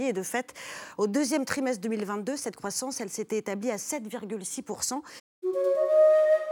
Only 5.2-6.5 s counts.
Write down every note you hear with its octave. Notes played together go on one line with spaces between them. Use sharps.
F#4
C#5
C#5
D#5
D#5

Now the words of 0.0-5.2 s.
Et de fait, au deuxième trimestre 2022, cette croissance, elle s'était établie à 7,6%.